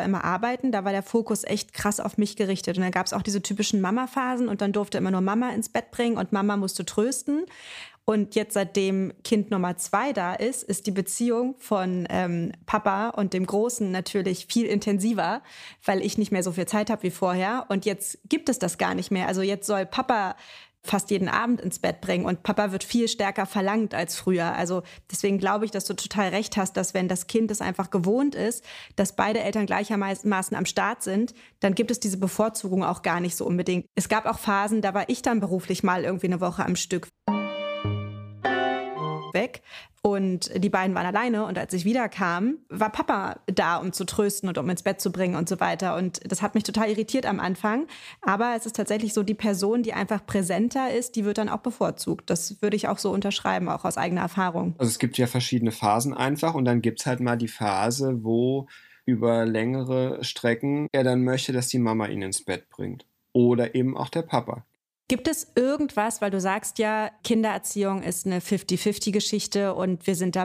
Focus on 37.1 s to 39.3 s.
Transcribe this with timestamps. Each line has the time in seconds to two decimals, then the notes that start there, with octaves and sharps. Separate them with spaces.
37.28 G#3 D#4 D5 A#5
37.85 G#2
38.45 C4 F#4 G4 E5 F#5 G5 A6
38.96 D#3 C6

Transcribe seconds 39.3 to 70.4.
weg und die beiden waren alleine und als ich wiederkam, war Papa da, um zu trösten und um ins Bett zu bringen und so weiter. Und das hat mich total irritiert am Anfang. Aber es ist tatsächlich so, die Person, die einfach präsenter ist, die wird dann auch bevorzugt. Das würde ich auch so unterschreiben, auch aus eigener Erfahrung. Also es gibt ja verschiedene Phasen einfach und dann gibt's halt mal die Phase, wo über längere Strecken er dann möchte, dass die Mama ihn ins Bett bringt. Oder eben auch der Papa. Gibt es irgendwas, weil du sagst ja, Kindererziehung ist eine 50-50-Geschichte und wir sind da